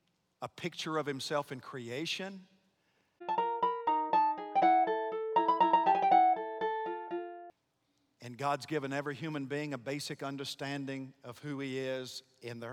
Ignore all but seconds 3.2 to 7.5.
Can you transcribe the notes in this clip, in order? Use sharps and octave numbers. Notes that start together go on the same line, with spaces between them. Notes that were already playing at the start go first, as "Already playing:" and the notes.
Already playing: F4
A5
A#4 A#5
A#4 B5
D#4 A#5
D#4 A5
G#4
G5
E4 F#5
A4
A4
E4 A#5
B5
E4 A#5
A#5
G4 A5
G#5
G5
E4 F#5
A4
A4
F4
F4